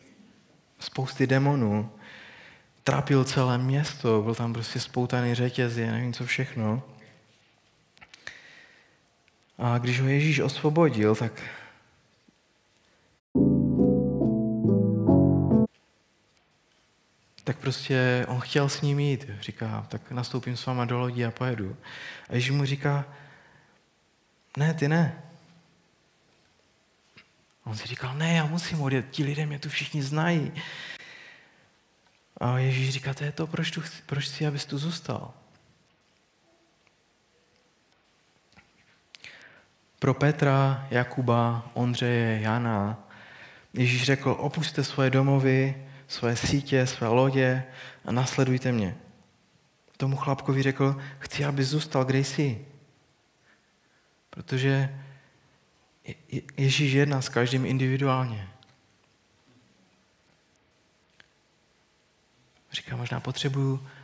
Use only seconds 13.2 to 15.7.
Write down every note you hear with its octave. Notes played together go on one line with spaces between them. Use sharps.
E2 C#3 G3 D4
C#2 C#3 G3 B3
B2 A3 E4
A2 E3 G3
F#2 C#3 F#3 C#4 E4
B2 A3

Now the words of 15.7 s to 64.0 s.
tak prostě on chtěl s ním jít. Říká, tak nastoupím s váma do lodi a pojedu. A Ježíš mu říká, ne, ty ne. On si říkal, ne, já musím odjet, ti lidé mě tu všichni znají. A Ježíš říká, to je to, proč, tu, proč chci, abys tu zůstal. Pro Petra, Jakuba, Ondřeje, Jana Ježíš řekl, opuste svoje domovy, svoje sítě, své lodě a nasledujte mě. Tomu chlapkovi řekl, chci, aby zůstal, kde jsi. Protože Ježíš jedná s každým individuálně. Říká, možná potřebuju